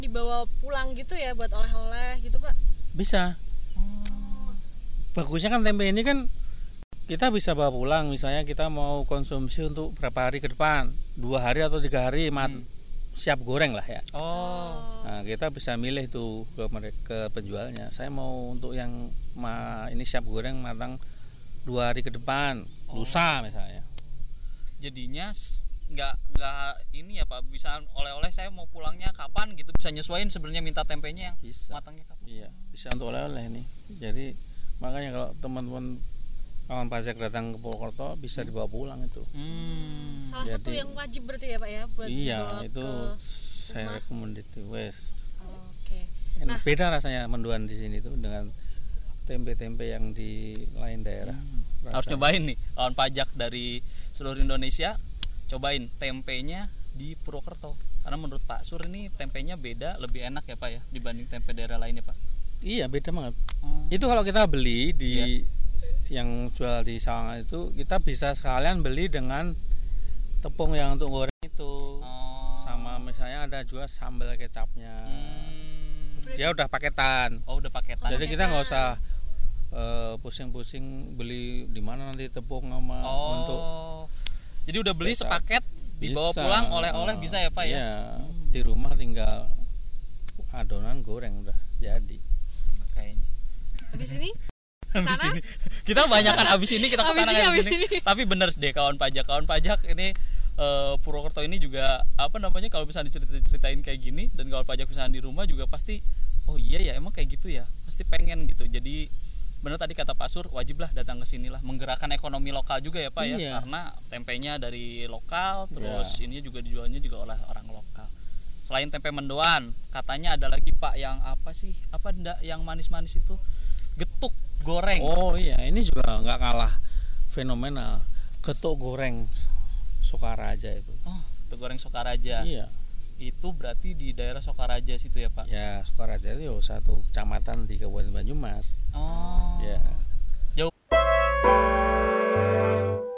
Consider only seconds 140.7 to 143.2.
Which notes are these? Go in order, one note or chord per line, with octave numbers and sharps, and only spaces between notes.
A#1 C5 C#5 E5
G3 A3 B4 G5
G2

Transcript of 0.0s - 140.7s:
dibawa pulang gitu ya buat oleh-oleh gitu Pak Bisa. Bagusnya kan tempe ini kan kita bisa bawa pulang misalnya kita mau konsumsi untuk berapa hari ke depan dua hari atau tiga hari mat siap goreng lah ya oh Nah, kita bisa milih tuh ke mereka ke penjualnya. Saya mau untuk yang ma, ini siap goreng matang dua hari ke depan, lusa misalnya. jadinya nggak nggak ini ya pak bisa oleh-oleh saya mau pulangnya kapan gitu bisa nyesuaiin sebenarnya minta tempenya yang Bisa. matangnya kapan Iya, bisa untuk oleh-oleh nih. Jadi makanya kalau teman-teman kawan pajak datang ke Purwokerto bisa dibawa pulang itu. hmm. salah satu Jadi- yang wajib berarti ya Pak ya buat iya, itu ke saya rekomendasi wes. oke Enak. Nah. Beda rasanya menduan di sini tuh dengan tempe-tempe yang di lain daerah. harus Rasanya. nyobain nih kawan pajak dari seluruh Indonesia cobain tempenya di Purwokerto karena menurut Pak Sur ini tempenya beda lebih enak ya Pak ya dibanding tempe daerah lainnya Pak Iya, beda banget. Oh. Itu kalau kita beli di Iya. yang jual di Sawangan itu kita bisa sekalian beli dengan tepung yang untuk goreng itu. Oh. Sama misalnya ada juga sambal kecapnya. Hmm. Dia udah paketan. oh udah paketan Jadi kita nggak usah eh, pusing-pusing beli di mana nanti tepung sama oh untuk jadi udah beli Kecap. sepaket dibawa Bisa. pulang oleh-oleh Eh, bisa ya Pak ya Iya, di rumah tinggal adonan goreng udah jadi. kayaknya habis ini habis Sana? ini kita banyakan habis ini kita ke sana ini, habis ini. ini. tapi bener deh kawan pajak kawan pajak ini eh, Purwokerto ini juga apa namanya kalau bisa diceritain kayak gini dan kawan pajak bisa di rumah juga pasti oh iya ya emang kayak gitu ya pasti pengen gitu jadi bener tadi kata Pak Sur wajib lah datang ke sini lah. Menggerakkan ekonomi lokal juga ya Pak ya. Iya. karena tempenya dari lokal terus ini juga dijualnya juga oleh orang lokal. Selain tempe mendoan katanya ada lagi pak yang apa sih? Apa ndak yang manis-manis itu? Getuk goreng. Oh iya, ini juga nggak kalah fenomenal. Getuk goreng Sokaraja itu. oh getuk goreng Sokaraja. Iya. Itu berarti di daerah Sokaraja situ ya pak Ya, Sokaraja itu satu kecamatan di Kabupaten Banyumas. oh Ya. jauh